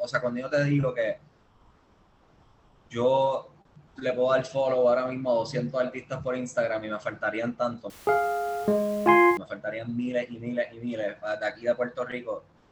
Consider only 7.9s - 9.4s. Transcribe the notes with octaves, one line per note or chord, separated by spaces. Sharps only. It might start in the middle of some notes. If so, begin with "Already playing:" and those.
G#4 F5
G#3
F4 G#5 C6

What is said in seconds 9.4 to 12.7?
me faltarían miles y miles y miles de aquí de Puerto Rico